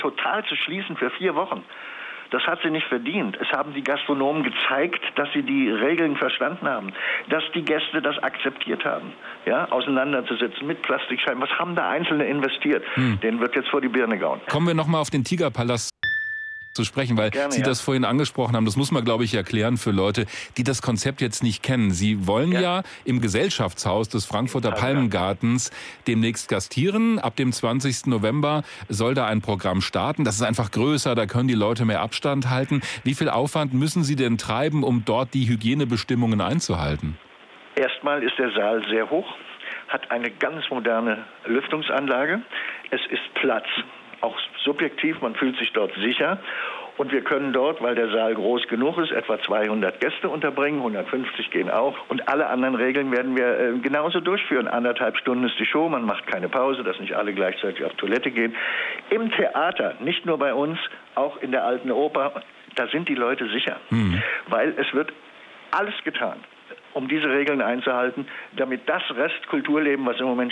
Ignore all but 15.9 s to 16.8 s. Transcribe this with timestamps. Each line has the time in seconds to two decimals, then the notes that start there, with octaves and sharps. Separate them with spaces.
16.03 A6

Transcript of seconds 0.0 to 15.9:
total zu schließen für vier Wochen. Das hat sie nicht verdient. Es haben die Gastronomen gezeigt, dass sie die Regeln verstanden haben, dass die Gäste das akzeptiert haben, ja, auseinanderzusetzen mit Plastikscheiben. Was haben da Einzelne investiert? Hm. Den wird jetzt vor die Birne gehauen. Kommen wir nochmal auf den Tigerpalast